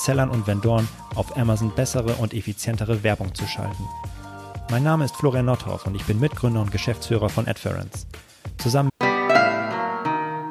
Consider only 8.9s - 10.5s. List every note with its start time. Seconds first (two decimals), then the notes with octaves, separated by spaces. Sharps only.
9.01 G3 B3
9.29 E5
9.35 A2 F5
9.71 F#3 A#3
10.05 D#3